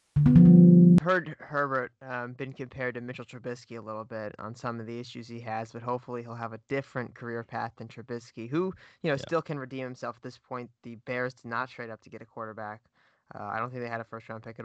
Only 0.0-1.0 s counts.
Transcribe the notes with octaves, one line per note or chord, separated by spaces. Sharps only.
D3
B3
F3
G3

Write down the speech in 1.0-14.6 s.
heard Herbert um, been compared to Mitchell Trubisky a little bit on some of the issues he has, but hopefully he'll have a different career path than Trubisky, who you know yeah. still can redeem himself at this point. The Bears did not trade up to get a quarterback. Uh, I don't think they had a first round pick at